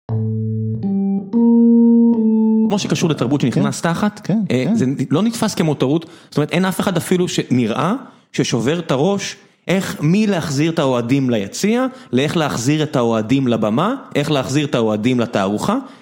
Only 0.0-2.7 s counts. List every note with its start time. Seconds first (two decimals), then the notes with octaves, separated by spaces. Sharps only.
0.09 A2
0.83 G3
1.33 A#3
2.14 A3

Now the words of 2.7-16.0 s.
מה שקשור לתרבות שנכנס תחת, כן, אה, כן. זה לא נתפס כמותרות, זאת אומרת אין אף אחד אפילו שנראה ששובר את הראש איך מלהחזיר את האוהדים ליציע, לאיך להחזיר את האוהדים לבמה, איך להחזיר את האוהדים לתערוכה,